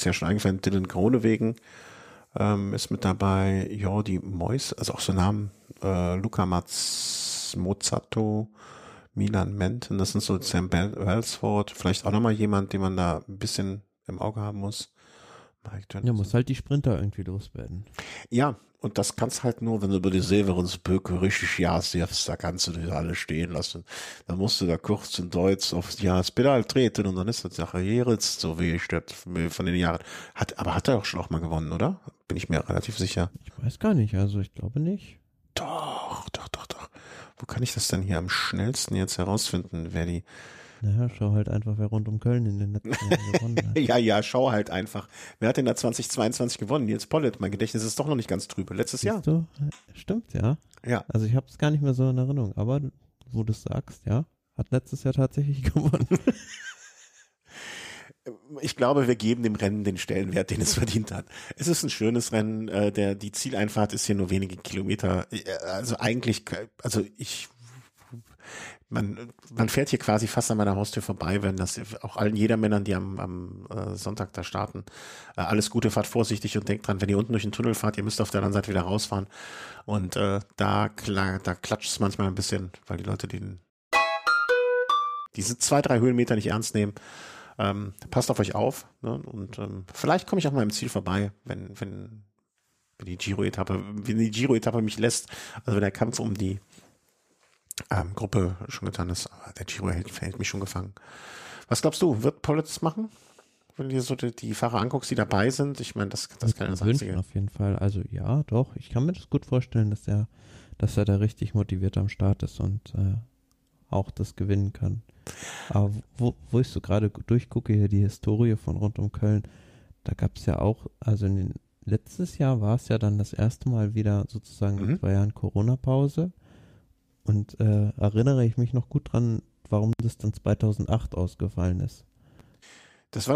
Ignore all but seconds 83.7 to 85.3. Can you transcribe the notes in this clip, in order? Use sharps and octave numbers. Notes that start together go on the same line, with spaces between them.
E5 G#5 C#6
D#6 F6
B4
D6